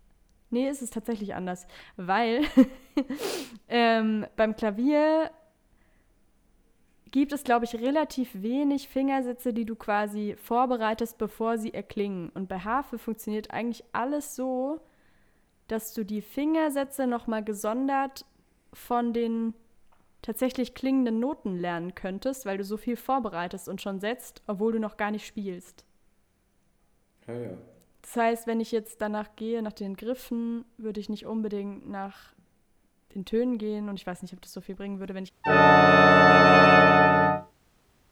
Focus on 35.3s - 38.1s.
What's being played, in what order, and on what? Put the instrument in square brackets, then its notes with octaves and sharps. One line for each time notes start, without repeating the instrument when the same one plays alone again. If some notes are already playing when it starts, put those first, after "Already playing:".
[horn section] F#2 D3 A4 D#5 F#5 A5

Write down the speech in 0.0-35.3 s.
Nee, ist es tatsächlich anders, weil ähm, beim Klavier gibt es, glaube ich, relativ wenig Fingersätze, die du quasi vorbereitest, bevor sie erklingen. Und bei Harfe funktioniert eigentlich alles so, dass du die Fingersätze nochmal gesondert von den tatsächlich klingenden Noten lernen könntest, weil du so viel vorbereitest und schon setzt, obwohl du noch gar nicht spielst. Ja, ja. Das heißt, wenn ich jetzt danach gehe, nach den Griffen, würde ich nicht unbedingt nach den Tönen gehen und ich weiß nicht, ob das so viel bringen würde, wenn ich